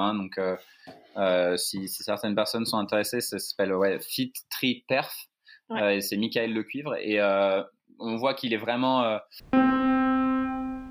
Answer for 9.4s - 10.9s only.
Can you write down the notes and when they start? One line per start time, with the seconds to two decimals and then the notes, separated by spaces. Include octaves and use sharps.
9.53 C4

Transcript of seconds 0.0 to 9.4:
hein. donc, euh, euh, si, si certaines personnes sont intéressées, ça s'appelle ouais, Fit Tri Perf. Ouais. Euh, et c'est Michael Le Cuivre et euh, on voit qu'il est vraiment euh,